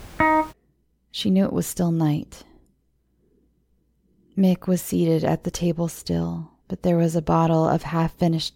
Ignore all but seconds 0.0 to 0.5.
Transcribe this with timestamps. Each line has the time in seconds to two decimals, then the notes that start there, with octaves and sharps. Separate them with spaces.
0.20 D#4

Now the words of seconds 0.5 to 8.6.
she knew it was still night Mick was seated at the table still, but there was a bottle of half finished